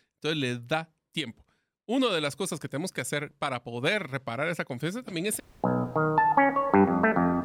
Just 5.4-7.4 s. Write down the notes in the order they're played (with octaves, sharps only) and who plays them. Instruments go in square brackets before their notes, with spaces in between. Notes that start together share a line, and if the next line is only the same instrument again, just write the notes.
[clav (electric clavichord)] B1
D#3
A5
C#4
C#5
G2
F2
A3
F2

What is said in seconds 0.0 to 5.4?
entonces le da tiempo. Una de las cosas que tenemos que hacer para poder reparar esa confianza también es